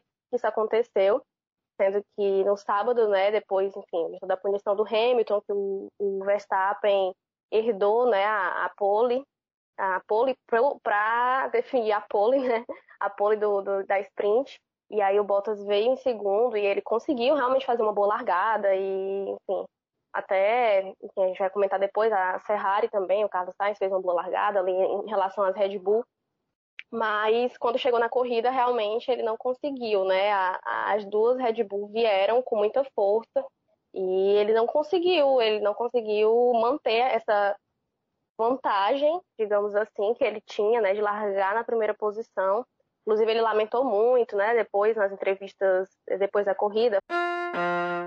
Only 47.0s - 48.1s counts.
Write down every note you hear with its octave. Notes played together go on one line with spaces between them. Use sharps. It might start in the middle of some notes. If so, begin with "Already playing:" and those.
F4
F3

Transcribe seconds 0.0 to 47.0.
que isso aconteceu sendo que no sábado, né, depois, enfim, da punição do Hamilton, que o, o Verstappen herdou, né, a, a pole, a pole para definir a pole, né, a pole do, do, da sprint, e aí o Bottas veio em segundo e ele conseguiu realmente fazer uma boa largada e, enfim, até, enfim, a gente vai comentar depois, a Ferrari também, o Carlos Sainz fez uma boa largada ali em relação às Red Bull, mas quando chegou na corrida, realmente ele não conseguiu, né? As duas Red Bull vieram com muita força e ele não conseguiu, ele não conseguiu manter essa vantagem, digamos assim, que ele tinha, né, de largar na primeira posição. Inclusive ele lamentou muito, né, depois nas entrevistas, depois da corrida,